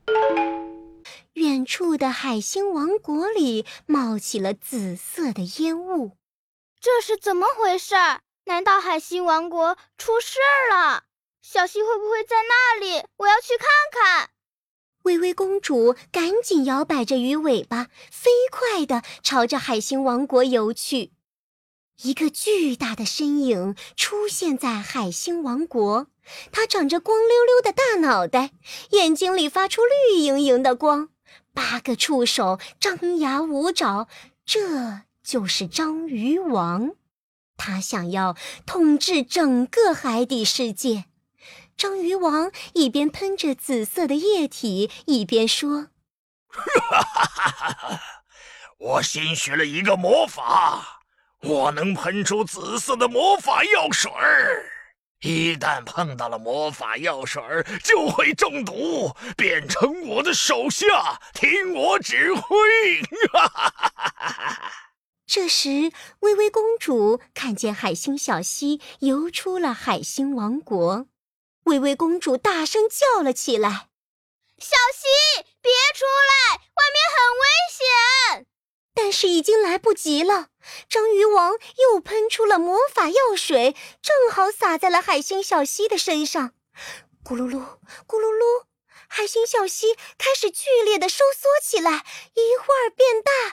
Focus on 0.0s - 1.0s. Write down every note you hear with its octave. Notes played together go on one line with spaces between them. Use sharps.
A4
A5
C#5
E4
G#5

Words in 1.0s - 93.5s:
远处的海星王国里冒起了紫色的烟雾。这是怎么回事？难道海星王国出事了？小溪会不会在那里？我要去看看。微微公主赶紧摇摆着鱼尾巴，飞快地朝着海星王国游去。一个巨大的身影出现在海星王国，它长着光溜溜的大脑袋，眼睛里发出绿莹莹的光，八个触手张牙舞爪，这就是章鱼王。他想要统治整个海底世界。章鱼王一边喷着紫色的液体，一边说：“哈哈哈哈哈！我新学了一个魔法，我能喷出紫色的魔法药水儿。一旦碰到了魔法药水儿，就会中毒，变成我的手下，听我指挥。”哈哈哈哈哈！这时，微微公主看见海星小溪游出了海星王国。微微公主大声叫了起来：“小溪，别出来，外面很危险！”但是已经来不及了。章鱼王又喷出了魔法药水，正好洒在了海星小溪的身上。咕噜噜，咕噜噜，海星小溪开始剧烈的收缩起来，一会儿变大，